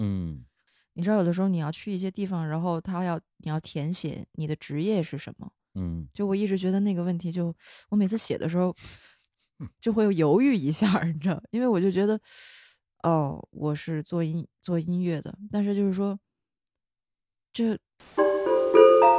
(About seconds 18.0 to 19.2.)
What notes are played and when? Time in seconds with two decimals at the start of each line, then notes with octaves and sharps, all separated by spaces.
18.17 D#4 G4 D5 G5 C6
18.46 F4 A4 C5
18.74 F4 A4 C5
19.02 F5 A#5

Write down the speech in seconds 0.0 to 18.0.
嗯你知道，有的时候你要去一些地方，然后他要你要填写你的职业是什么。嗯就我一直觉得那个问题就，我每次写的时候就会犹豫一下，你知道，因为我就觉得，哦，我是做音做音乐的，但是就是说，这